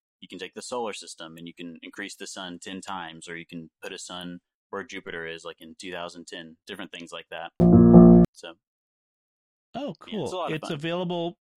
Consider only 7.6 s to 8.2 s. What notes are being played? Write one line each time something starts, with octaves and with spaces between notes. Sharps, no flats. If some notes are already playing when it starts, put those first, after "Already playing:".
Already playing: A#1
A#2
A#1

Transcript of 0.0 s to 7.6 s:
you can take the solar system and you can increase the sun 10 times or you can put a sun where Jupiter is like in 2010, different things like that.